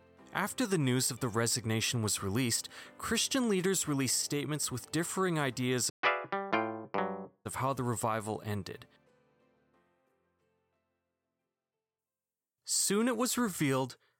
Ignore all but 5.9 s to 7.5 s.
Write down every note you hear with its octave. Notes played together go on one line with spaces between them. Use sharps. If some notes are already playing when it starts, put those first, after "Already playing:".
F#4 G#4 B4 D5 E5 F5
G3
A2 F4 G5
G2 F#3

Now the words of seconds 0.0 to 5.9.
After the news of the resignation was released, Christian leaders released statements with differing ideas